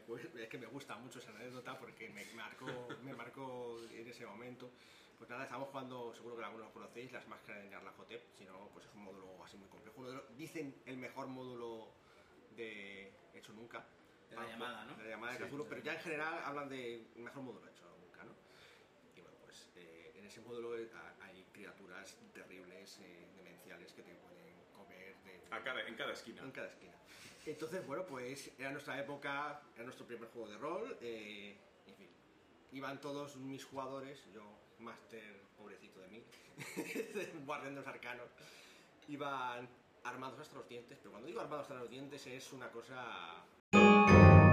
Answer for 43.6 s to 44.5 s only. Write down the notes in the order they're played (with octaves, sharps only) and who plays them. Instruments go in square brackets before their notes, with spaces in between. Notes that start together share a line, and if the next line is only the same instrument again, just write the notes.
[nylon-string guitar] G#3 C#5 D5 [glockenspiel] C#6 D#6 D#7
[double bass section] G1 D#3 F#3 [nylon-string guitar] F2 C3 G3 [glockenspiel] A6 C#7